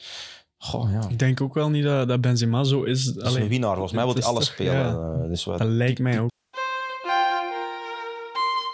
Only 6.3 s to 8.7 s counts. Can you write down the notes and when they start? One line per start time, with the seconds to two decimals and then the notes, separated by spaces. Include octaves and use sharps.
6.54 C5
7.04 F4 G5
7.50 A#4
8.35 C6